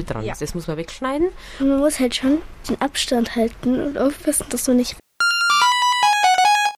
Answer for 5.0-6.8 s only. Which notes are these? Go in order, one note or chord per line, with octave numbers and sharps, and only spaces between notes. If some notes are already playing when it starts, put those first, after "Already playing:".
F6
D6
B5
G#5
F#5
F#5
G#5